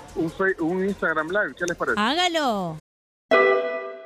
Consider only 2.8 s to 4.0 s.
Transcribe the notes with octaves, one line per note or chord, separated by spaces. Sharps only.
G4 B4 E5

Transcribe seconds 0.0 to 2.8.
un, un Instagram Live, ¿qué les parece? Hágalo.